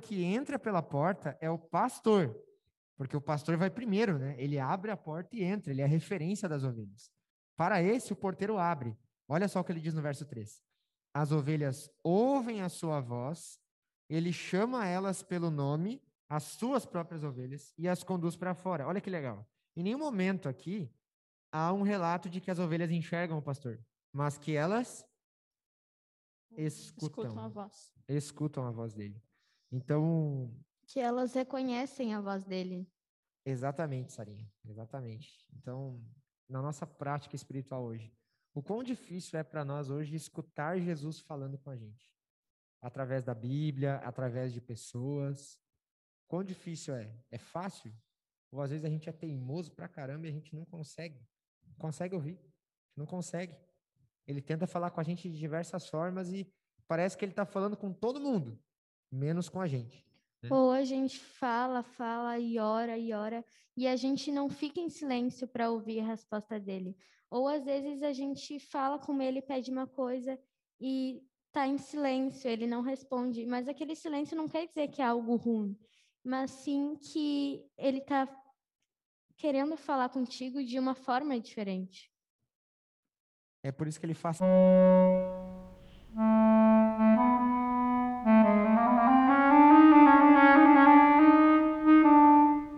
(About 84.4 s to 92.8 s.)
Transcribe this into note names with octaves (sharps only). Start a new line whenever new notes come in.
F#3
A3
A3
B3
B3
A3
G#3
A3
A#3
B3
A#3
C4
C#4
D4
D#4
D4
C#4
D4
C#4
D#4
D4
C#4
D4
D#4
D#4
D4